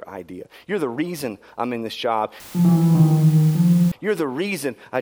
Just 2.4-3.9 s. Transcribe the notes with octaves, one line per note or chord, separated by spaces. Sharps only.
F3
E3
D#3
F3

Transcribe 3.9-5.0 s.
You're the reason I